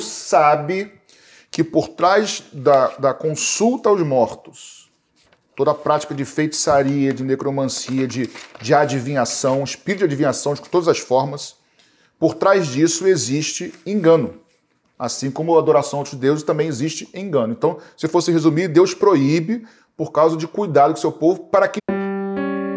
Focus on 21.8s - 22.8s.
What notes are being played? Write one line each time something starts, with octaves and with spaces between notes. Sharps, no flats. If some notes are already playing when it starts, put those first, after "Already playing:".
G3
C#4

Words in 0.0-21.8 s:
sabe que por trás da, da consulta aos mortos, toda a prática de feitiçaria, de necromancia, de, de adivinhação, espírito de adivinhação de todas as formas, por trás disso existe engano. Assim como a adoração aos deuses também existe engano. Então, se fosse resumir, Deus proíbe por causa de cuidado com seu povo para que